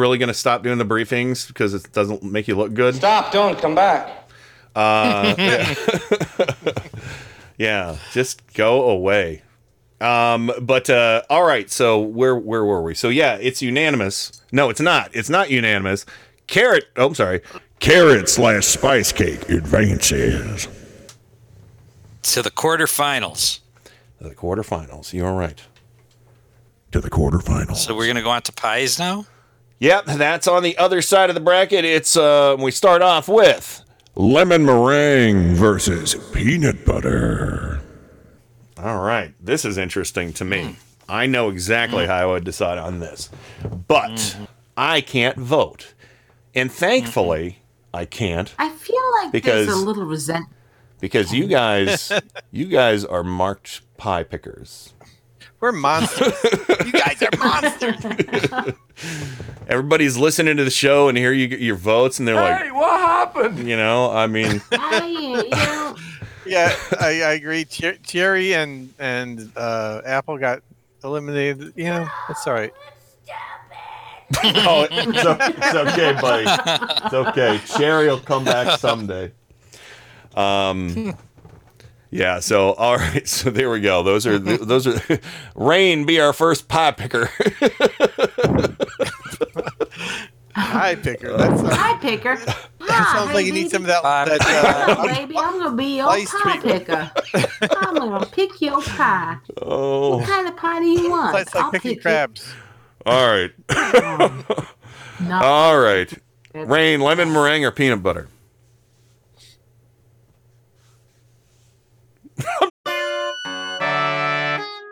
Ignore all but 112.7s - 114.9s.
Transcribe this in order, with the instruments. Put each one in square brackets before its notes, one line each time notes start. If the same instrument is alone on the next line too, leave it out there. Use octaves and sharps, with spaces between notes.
[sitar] F4 D5 [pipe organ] F#6
[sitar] F#2
[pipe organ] D3 D5 E5 [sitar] F#3
[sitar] G#4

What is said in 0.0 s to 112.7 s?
really going to stop doing the briefings because it doesn't make you look good? Stop, don't come back. Uh, yeah. Yeah, just go away. Um, but uh, all right, so where where were we? So yeah, it's unanimous. No, it's not. It's not unanimous. Carrot. Oh, I'm sorry. carrot slash spice cake advances. To the quarterfinals. The quarterfinals. You're right. To the quarterfinals. So we're gonna go on to pies now. Yep, that's on the other side of the bracket. It's uh, we start off with Lemon meringue versus peanut butter. All right, this is interesting to me. I know exactly how I would decide on this, but Mm-hmm. I can't vote, and thankfully I can't I feel like Because- there's a little resent. because you guys, you guys are marked pie pickers. We're monsters. you guys are monsters. Everybody's listening to the show and hear you get your votes, and they're like, what happened? you know, I mean, I, you know, Yeah, I, I agree. Cher- Cherry and and uh, Apple got eliminated. You know, that's all right. oh, it's, o- it's okay, buddy. It's okay. Cherry will come back someday. Um, yeah. So all right. So there we go. Those are the, those are. Rain be our first pie picker. Pie picker. That's uh, pie picker. that sounds like you need some of that. that Hello, uh, baby. I'm gonna be your pie treatment. picker. I'm gonna pick your pie. Oh. What oh. kind of pie do you want? it's like I'll picking pick it. All right. All right. Rain, lemon meringue, or peanut butter. I'm